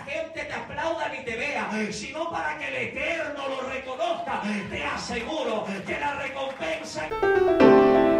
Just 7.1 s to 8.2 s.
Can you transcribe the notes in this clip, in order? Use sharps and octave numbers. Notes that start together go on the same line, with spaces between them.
A4
G4
F#4
E4
D3 A3 C4 D4 G4
D4
E4